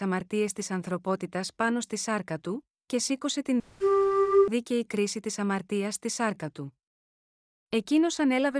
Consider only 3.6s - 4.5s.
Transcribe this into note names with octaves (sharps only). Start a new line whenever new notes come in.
G4